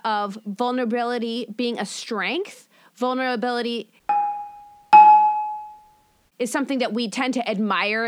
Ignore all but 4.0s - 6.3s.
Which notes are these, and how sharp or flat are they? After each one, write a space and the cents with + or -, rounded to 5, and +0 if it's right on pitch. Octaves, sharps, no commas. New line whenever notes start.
G#5 -10
G#5 +35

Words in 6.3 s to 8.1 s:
is something that we tend to admire